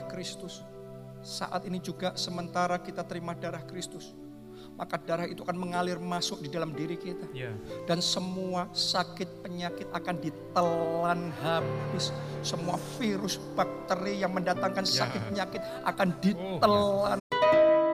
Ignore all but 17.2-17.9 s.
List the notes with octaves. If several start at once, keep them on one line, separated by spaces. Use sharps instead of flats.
B4
D#5
E4